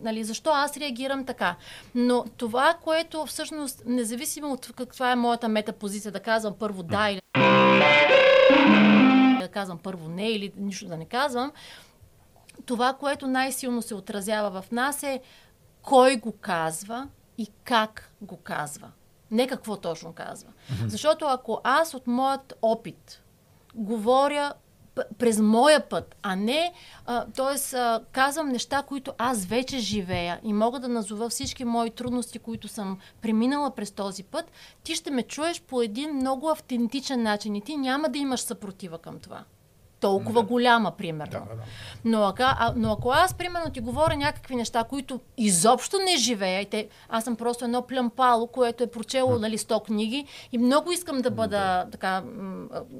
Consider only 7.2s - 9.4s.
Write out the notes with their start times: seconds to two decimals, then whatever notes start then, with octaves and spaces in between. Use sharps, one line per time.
7.36 C3 G3
7.80 D5 F#5
8.10 C5 C#5
8.50 C#4 D#4
8.67 D3 G#3
9.00 C4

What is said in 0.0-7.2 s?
Нали, защо аз реагирам така? Но това, което всъщност, независимо от каква е моята метапозиция, да казвам първо да или